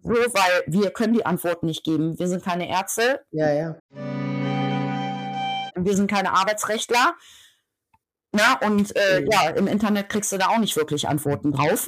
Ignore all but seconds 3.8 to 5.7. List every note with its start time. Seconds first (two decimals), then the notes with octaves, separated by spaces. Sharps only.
3.94 C#3 G3 B3 D5
4.41 G5
4.87 G5
5.33 G5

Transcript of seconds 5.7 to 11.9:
Wir sind keine Arbeitsrechtler. Na, und äh, mhm. ja, im Internet kriegst du da auch nicht wirklich Antworten drauf.